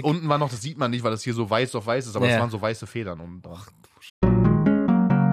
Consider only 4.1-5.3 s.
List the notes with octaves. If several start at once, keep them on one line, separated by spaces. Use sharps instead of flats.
A#1 A#2 F#3
D#3 G#3
G#3 C#4
F#3 A#3
C#3 F#3 A#3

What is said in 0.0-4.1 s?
unten war noch, das sieht man nicht, weil das hier so weiß auf weiß ist, aber es Ja. waren so weiße Federn unten dran.